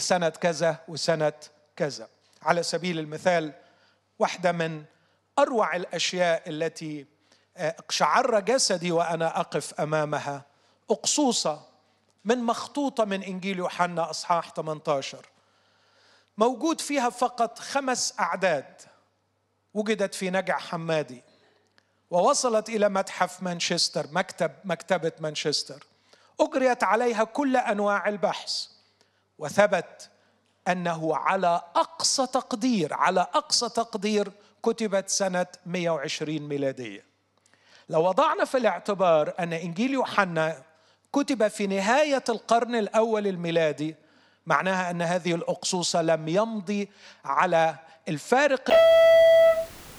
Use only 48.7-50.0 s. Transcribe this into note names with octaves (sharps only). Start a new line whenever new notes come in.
E5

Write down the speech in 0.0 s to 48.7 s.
سنة كذا وسنة كذا. على سبيل المثال واحدة من أروع الأشياء التي اقشعر جسدي وأنا أقف أمامها أقصوصة من مخطوطة من إنجيل يوحنا أصحاح 18 موجود فيها فقط خمس أعداد وجدت في نجع حمادي. ووصلت إلى متحف مانشستر مكتب مكتبة مانشستر. أجريت عليها كل أنواع البحث وثبت أنه على أقصى تقدير على أقصى تقدير كتبت سنة 120 ميلادية. لو وضعنا في الاعتبار أن إنجيل يوحنا كتب في نهاية القرن الأول الميلادي معناها أن هذه الأقصوصة لم يمضي على الفارق